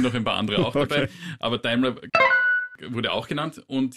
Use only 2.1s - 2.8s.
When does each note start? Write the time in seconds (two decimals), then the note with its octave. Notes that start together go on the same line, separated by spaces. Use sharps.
2.15 E5
2.20 C5
2.25 B5
2.30 F#6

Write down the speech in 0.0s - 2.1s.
noch ein paar andere auch dabei. Okay. Aber Daimler